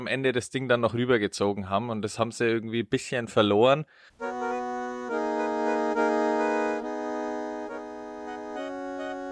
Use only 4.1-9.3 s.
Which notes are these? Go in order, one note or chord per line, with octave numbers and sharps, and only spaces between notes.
B3 F#4 A#4 C#5
A#4
B4
A#3 D#4 G#4 A#4
B4
B4
A#3 D#4 G#4 A#4
B4
B3 D#4 G#4
B3 D#4 G#4 A#4 C#5
D#5 F#5
C#4 F#4 D#5 F#5
D#5 F#5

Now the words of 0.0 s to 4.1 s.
am Ende das Ding dann noch rübergezogen haben und das haben sie irgendwie ein bisschen verloren.